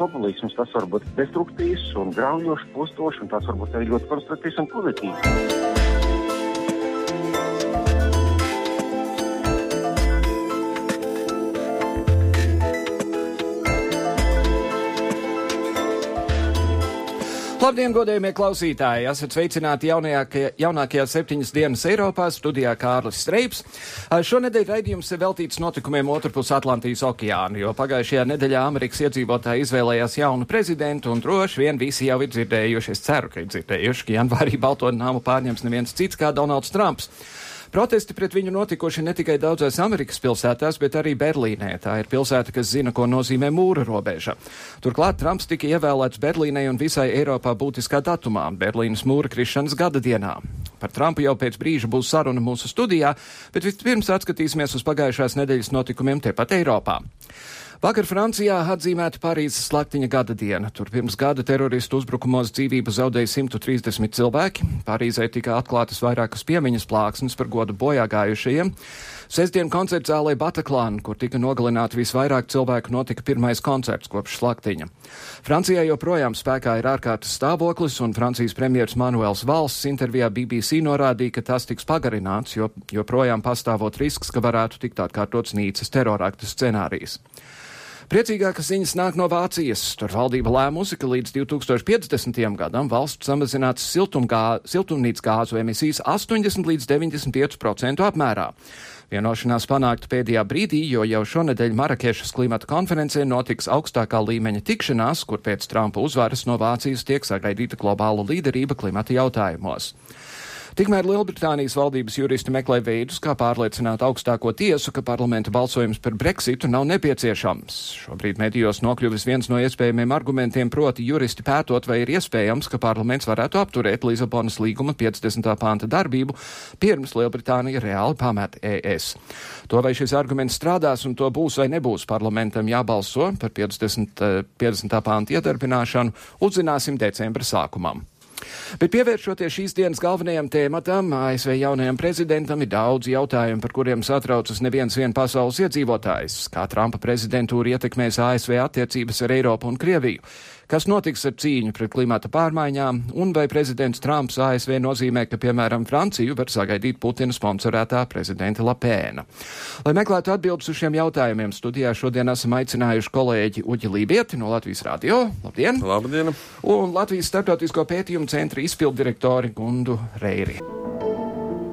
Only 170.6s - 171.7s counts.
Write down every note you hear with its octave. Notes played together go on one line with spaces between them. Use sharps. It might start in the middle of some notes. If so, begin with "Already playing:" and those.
Already playing: E3 B4
A3
A#1
G3 A4
A#3
D#2
F3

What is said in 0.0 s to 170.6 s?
Populisms tas var būt destruktīvs un graujošs, postošs, un tas var būt arī ļoti konstruktīvs un pozitīvs. Labdien, godējumie klausītāji! Esat sveicināti jaunākajā, jaunākajā septiņas dienas Eiropā, studijā Kārlis Streips. Šonedēļ raidījums ir veltīts notikumiem otrpus Atlantijas okeāna, jo pagājušajā nedēļā Amerikas iedzīvotāji izvēlējās jaunu prezidentu un droši vien visi jau ir dzirdējuši, es ceru, ka ir dzirdējuši, ka janvārī Balto nāmu pārņems neviens cits kā Donalds Trumps. Protesti pret viņu notikuši ne tikai daudzās Amerikas pilsētās, bet arī Berlīnē. Tā ir pilsēta, kas zina, ko nozīmē mūra robeža. Turklāt Trumps tika ievēlēts Berlīnai un visai Eiropā būtiskā datumā- Berlīnas mūra krišanas gada dienā. Par Trumpu jau pēc brīža būs saruna mūsu studijā, bet vispirms atskatīsimies uz pagājušās nedēļas notikumiem tepat Eiropā. Vakar Francijā atzīmēta Parīzes slaktiņa gada diena. Tur pirms gada teroristu uzbrukumos dzīvību zaudēja 130 cilvēki. Parīzē tika atklātas vairākas piemiņas plāksnes par godu bojā gājušajiem. Sestdien koncerts zālē Bataklāna, kur tika nogalināti visvairāk cilvēku, notika pirmais koncerts kopš slaktiņa. Francijā joprojām spēkā ir ārkārtas stāvoklis, un Francijas premjeras Manuels Valsts intervijā BBC norādīja, ka tas tiks pagarināts, jo joprojām pastāvot risks, ka varētu tikt atkārtots Nīcas terorakta scenārijs. Priecīgākas ziņas nāk no Vācijas. Tur valdība lēmusi, ka līdz 2050. gadam valsts samazinās siltumnīcas gāzu emisijas 80 līdz 95% apmērā. Vienošanās panākta pēdējā brīdī, jo jau šonadēļ Marakešas klimata konferencē notiks augstākā līmeņa tikšanās, kur pēc Trumpa uzvaras no Vācijas tiek sagaidīta globāla līderība klimata jautājumos. Tikmēr Lielbritānijas valdības juristi meklē veidus, kā pārliecināt augstāko tiesu, ka parlamenta balsojums par Brexitu nav nepieciešams. Šobrīd medijos nokļuvis viens no iespējamiem argumentiem, proti juristi pētot, vai ir iespējams, ka parlaments varētu apturēt Lisabonas līguma 50. panta darbību, pirms Lielbritānija reāli pamet ES. To vai šis arguments strādās un to būs vai nebūs parlamentam jābalso par 50. 50. panta iedarbināšanu, uzzināsim decembra sākumam. Bet pievēršoties šīs dienas galvenajam tēmatam, ASV jaunajam prezidentam ir daudz jautājumu, par kuriem satraucas neviens vien pasaules iedzīvotājs. Kā Trumpa prezidentūra ietekmēs ASV attiecības ar Eiropu un Krieviju? Kas notiks ar cīņu pret klimata pārmaiņām, un vai prezidents Trumps ASV nozīmē, ka, piemēram, Franciju var sagaidīt Putina sponsorētā prezidenta Lapēna? Lai meklētu atbildes uz šiem jautājumiem, studijā šodien esam aicinājuši kolēģi Uģi Lībieti no Latvijas radio. Labdien! Labdien! Un Latvijas starptautisko pētījumu centra izpildirektori Gundu Reiri.